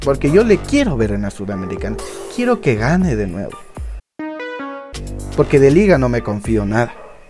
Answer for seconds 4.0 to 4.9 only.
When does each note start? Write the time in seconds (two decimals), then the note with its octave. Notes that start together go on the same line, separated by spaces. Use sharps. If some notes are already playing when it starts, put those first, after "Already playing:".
4.19 D#4
4.39 B4
4.59 C#4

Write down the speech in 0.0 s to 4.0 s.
Porque yo le quiero ver en la Sudamericana. Quiero que gane de nuevo.